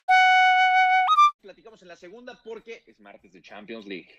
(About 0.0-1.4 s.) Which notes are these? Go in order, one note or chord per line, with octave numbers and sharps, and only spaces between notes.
F#5
D#6
D6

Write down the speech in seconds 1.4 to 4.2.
Platicamos en la segunda porque es martes de Champions League.